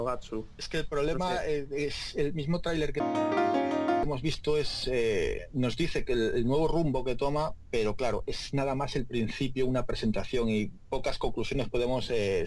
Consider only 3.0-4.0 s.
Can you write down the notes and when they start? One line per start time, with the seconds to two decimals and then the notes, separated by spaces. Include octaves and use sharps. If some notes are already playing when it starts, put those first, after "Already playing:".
Already playing: A#2 C#4 D#4 F4
3.15 D#4
3.32 G4
3.37 F4
3.54 C#4
3.71 D#4
3.88 F4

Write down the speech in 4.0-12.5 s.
hemos visto es eh, nos dice que el, el nuevo rumbo que toma, pero claro, es nada más el principio, una presentación y pocas conclusiones podemos eh,